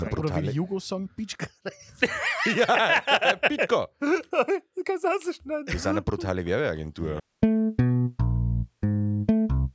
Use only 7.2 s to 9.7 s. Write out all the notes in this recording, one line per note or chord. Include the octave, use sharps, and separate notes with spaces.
A3
B2
A#1
G#2
A3
C2